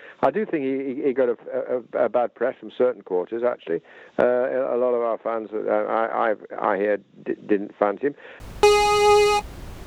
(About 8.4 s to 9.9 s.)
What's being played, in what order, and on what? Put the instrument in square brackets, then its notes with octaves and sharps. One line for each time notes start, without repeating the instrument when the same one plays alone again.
[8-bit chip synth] G#4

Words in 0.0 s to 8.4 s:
I do think he, he got a, a, a bad press from certain quarters. Actually, uh, a lot of our fans, uh, I, I, I hear, d- didn't fancy him.